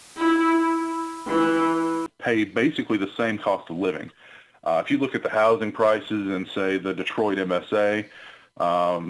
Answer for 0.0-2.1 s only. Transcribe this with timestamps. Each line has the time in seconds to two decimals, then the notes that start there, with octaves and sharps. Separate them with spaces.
0.17 E4
1.26 E3